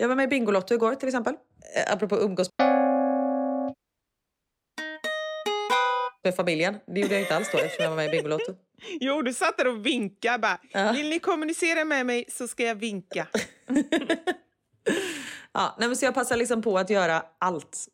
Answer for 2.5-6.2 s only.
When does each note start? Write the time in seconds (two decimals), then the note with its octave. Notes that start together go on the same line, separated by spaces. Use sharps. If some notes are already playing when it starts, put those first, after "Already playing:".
2.59 C4 C#5 D5 F5 F#5 G#5
4.78 D#4
5.04 D#5
5.46 G#4
5.70 B4 C5 G5 D#6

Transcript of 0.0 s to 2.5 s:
jag var med i Bingolotto igår till exempel. Eh, apropå umgås